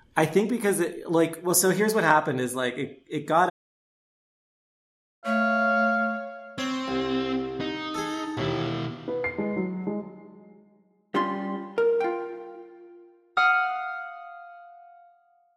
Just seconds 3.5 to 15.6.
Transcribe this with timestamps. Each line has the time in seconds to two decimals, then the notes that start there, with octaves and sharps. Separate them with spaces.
5.26 A3 C#5 F5
6.58 C4 C#5
6.88 C2
7.61 D#4
7.94 G#4 A4
8.37 D#2 B2 E4
9.08 B3
9.24 C7
9.38 G#3
9.56 F#3
9.87 G#3
11.15 G3 C#4 F4 C6
11.78 A#4
12.00 F4 G5
13.37 F5 F#5 D#6 F6